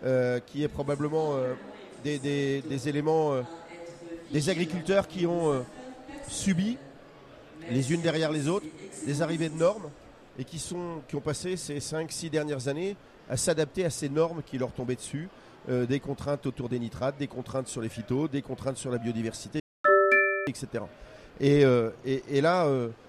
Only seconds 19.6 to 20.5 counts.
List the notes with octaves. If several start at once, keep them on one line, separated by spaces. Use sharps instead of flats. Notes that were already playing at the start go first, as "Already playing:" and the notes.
G4 D5 E6 A6
A6 D7